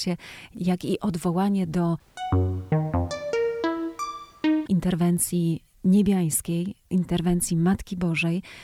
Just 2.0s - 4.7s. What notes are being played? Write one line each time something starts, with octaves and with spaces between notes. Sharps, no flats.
F#5
F#2
D#3
F2
D5
A#4
E4
D6
D#4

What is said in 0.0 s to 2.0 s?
się, jak i odwołanie do